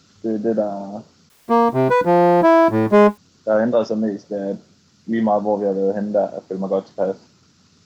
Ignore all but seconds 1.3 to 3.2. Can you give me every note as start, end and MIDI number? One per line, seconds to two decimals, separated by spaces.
1.50 1.68 58
1.74 1.88 48
1.90 2.01 71
2.05 2.41 53
2.43 2.68 64
2.71 2.86 45
2.92 3.07 56